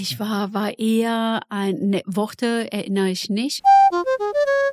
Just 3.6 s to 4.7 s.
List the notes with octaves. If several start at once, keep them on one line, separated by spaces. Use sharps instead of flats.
G5
F4
C5
G#4
D5
C#5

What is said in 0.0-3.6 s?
Ich war, war eher ein, ne, Worte erinnere ich nicht.